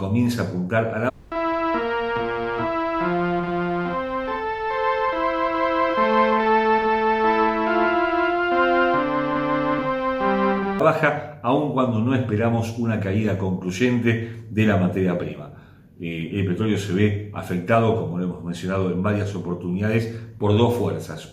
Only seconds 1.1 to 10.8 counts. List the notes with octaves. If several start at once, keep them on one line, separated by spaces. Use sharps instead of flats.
E4
A#3
A#2
E4
F3
F3
C4
A4
C5
E4
C5
A3
A4
A3
E4
F4
F4
C4
D3
C4
C4
G3
G3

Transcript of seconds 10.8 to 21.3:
baja, aun cuando no esperamos una caída concluyente de la materia prima. Eh, el petróleo se ve afectado, como lo hemos mencionado en varias oportunidades, por dos fuerzas,